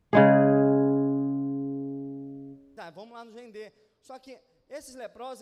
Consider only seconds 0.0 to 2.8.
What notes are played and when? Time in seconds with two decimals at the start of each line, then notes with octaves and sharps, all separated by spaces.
0.13 C#3 G#3 G#4